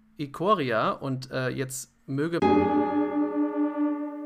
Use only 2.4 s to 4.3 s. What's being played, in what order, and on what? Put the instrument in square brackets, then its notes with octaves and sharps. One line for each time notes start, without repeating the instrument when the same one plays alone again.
[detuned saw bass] D4 [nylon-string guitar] G#4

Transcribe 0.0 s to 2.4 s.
Ikoria und äh, jetzt möge